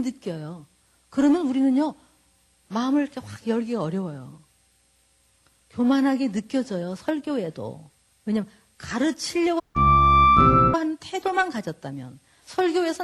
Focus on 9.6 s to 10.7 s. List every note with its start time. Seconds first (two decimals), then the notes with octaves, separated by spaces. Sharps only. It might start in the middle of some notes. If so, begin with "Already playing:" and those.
9.76 C#2 D6
10.37 A#1 E2 C3 E6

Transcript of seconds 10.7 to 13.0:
하는 태도만 가졌다면, 설교에서